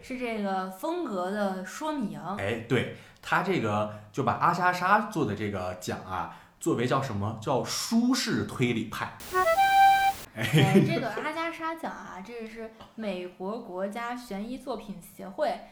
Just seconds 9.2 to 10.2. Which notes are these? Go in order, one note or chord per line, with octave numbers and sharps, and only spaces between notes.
F#4
E5
G5